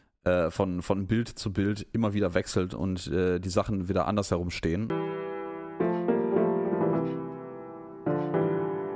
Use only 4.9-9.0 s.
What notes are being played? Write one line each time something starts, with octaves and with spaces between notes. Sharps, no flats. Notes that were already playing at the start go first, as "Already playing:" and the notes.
Already playing: E3 G3
F3 A3
G3 A#3
G3
F3 A3
G3
F3
E3 G3
C3 E3
D3 F3
E3 G3